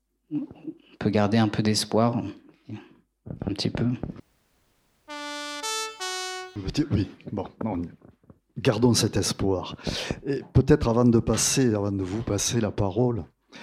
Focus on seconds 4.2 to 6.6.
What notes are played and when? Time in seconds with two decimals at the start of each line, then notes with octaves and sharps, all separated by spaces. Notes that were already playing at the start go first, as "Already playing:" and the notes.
5.09 D4
5.63 A4
6.00 F#4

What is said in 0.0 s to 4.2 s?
on peut garder un peu d'espoir, un petit peu.